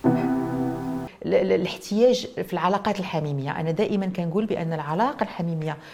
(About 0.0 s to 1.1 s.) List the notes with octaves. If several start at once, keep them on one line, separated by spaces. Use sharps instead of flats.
C3 E3 B3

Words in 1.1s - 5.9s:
الاحتياج في العلاقات الحميمية. أنا دائما كنقول بأن العلاقة الحميمية